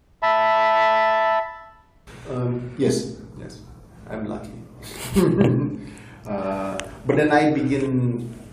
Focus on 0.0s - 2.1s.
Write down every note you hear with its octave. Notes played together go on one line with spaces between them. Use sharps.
E5 A5 B5